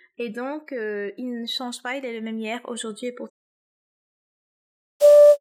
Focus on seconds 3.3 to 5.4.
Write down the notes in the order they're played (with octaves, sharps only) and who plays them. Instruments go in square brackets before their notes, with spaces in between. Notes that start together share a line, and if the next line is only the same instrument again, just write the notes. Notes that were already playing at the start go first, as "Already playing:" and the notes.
[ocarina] D5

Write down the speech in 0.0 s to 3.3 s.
Et donc, euh, il ne change pas, il est le même hier, aujourd'hui et pour